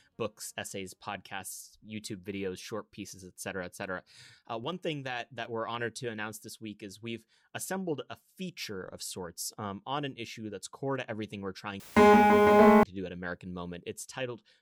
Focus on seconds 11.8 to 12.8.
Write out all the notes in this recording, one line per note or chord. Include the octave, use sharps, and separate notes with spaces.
G#3
G#3
G#3
G#3
A3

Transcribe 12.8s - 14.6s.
to do at American Moment. It's titled